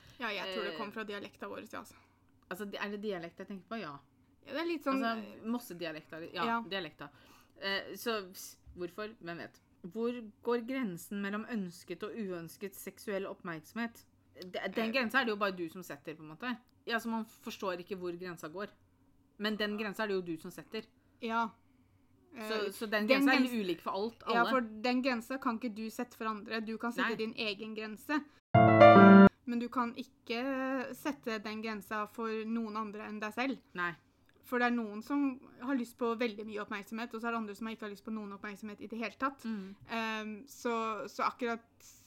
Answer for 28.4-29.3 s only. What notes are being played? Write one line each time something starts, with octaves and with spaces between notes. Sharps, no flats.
A2 F5
E5
D5 F5
G3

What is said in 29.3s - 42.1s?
men du kan ikke sette den grensa for noen andre enn deg selv. Nei. For det er noen som har lyst på veldig mye oppmerksomhet, og så er det andre som ikke har lyst på noen oppmerksomhet i det hele tatt. Mm. Um, så så akkurat,